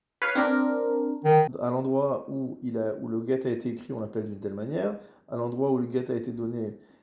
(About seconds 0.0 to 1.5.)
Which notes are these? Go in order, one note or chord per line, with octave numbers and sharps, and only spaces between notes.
B4 C#5 F5
C4 D4 A#4
D#3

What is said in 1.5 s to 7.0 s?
l'endroit où, le get a été écrit, on l'appelle d'une telle manière. À l'endroit où le get a été donné,